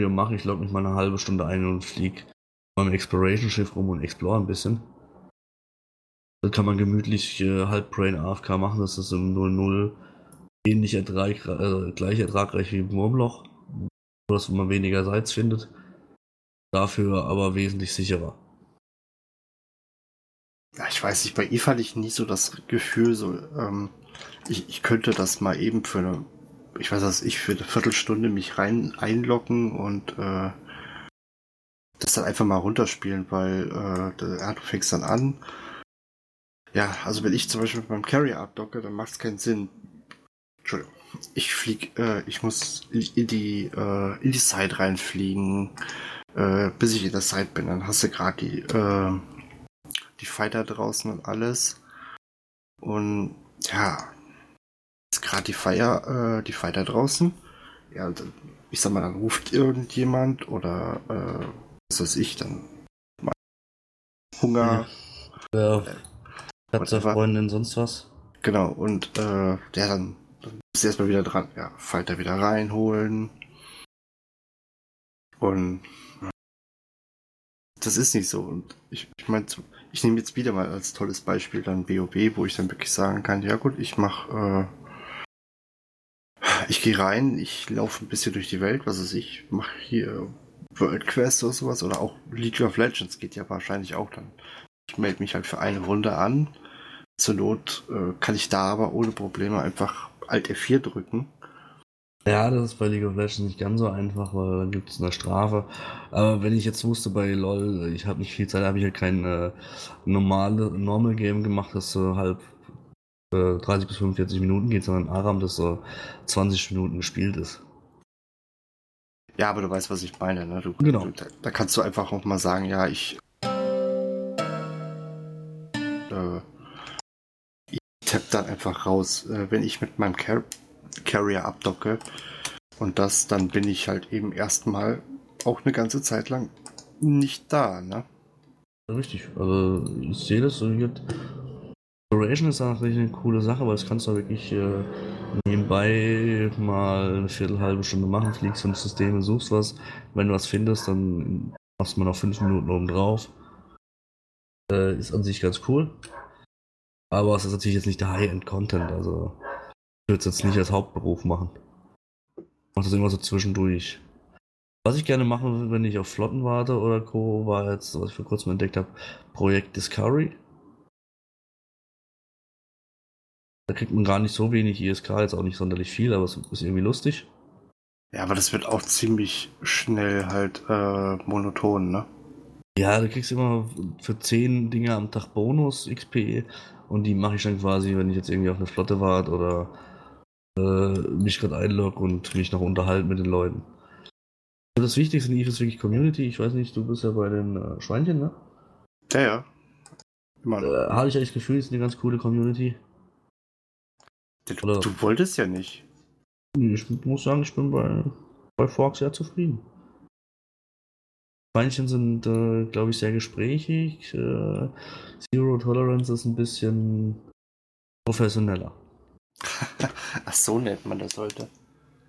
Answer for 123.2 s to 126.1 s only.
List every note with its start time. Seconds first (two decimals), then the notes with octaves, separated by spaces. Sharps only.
123.43 G3 C4
124.38 D#3 C#5 E5
125.74 D4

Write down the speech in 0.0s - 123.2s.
wieder mache. Ich logge mich mal eine halbe Stunde ein und fliege beim Exploration Schiff rum und explore ein bisschen. Da kann man gemütlich äh, halb Brain AFK machen, das ist im 0-0 ähnlich ertrag, äh, gleich ertragreich wie im Wurmloch. Nur, dass man weniger Salz findet. Dafür aber wesentlich sicherer. Ja, ich weiß nicht, bei Eve hatte ich nie so das Gefühl, so, ähm, ich, ich könnte das mal eben für eine, ich weiß was, ich für eine Viertelstunde mich rein einloggen und äh, das dann einfach mal runterspielen, weil äh, ja, du fängst dann an. Ja, also wenn ich zum Beispiel beim Carrier abdocke, dann macht es keinen Sinn. Entschuldigung. Ich flieg, äh, ich muss in die, äh, in die Side reinfliegen, äh, bis ich in der Side bin. Dann hast du gerade die, äh, die Fighter draußen und alles. Und ja, ist gerade die Feier, äh, die Fighter draußen. Ja, dann, ich sag mal, dann ruft irgendjemand oder äh, was weiß ich, dann Hunger. Ja. Äh, Katze, Freundin, sonst was. Genau, und äh, ja, dann, dann bist du erstmal wieder dran. Ja, Fighter wieder reinholen. Und das ist nicht so. Und ich, ich meine, ich nehme jetzt wieder mal als tolles Beispiel dann WoW, wo ich dann wirklich sagen kann, ja gut, ich mache, äh, ich gehe rein, ich laufe ein bisschen durch die Welt, was weiß ich, mache hier World Quest oder sowas oder auch League of Legends geht ja wahrscheinlich auch dann. Ich melde mich halt für eine Runde an. Zur Not äh, kann ich da aber ohne Probleme einfach Alt F4 drücken ja, das ist bei League of Legends nicht ganz so einfach, weil dann gibt es eine Strafe. Aber wenn ich jetzt wusste bei LOL, ich habe nicht viel Zeit, habe ich halt kein äh, normale Normal Game gemacht, das so halb äh, 30 bis 45 Minuten geht, sondern Aram, das so 20 Minuten gespielt ist. Ja, aber du weißt, was ich meine, ne? Du, genau. Du, da, da, kannst du einfach auch mal sagen, ja, ich,